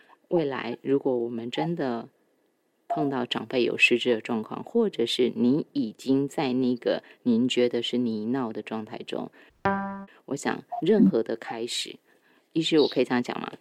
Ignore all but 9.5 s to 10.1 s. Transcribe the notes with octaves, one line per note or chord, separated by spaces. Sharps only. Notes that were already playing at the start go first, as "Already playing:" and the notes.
G3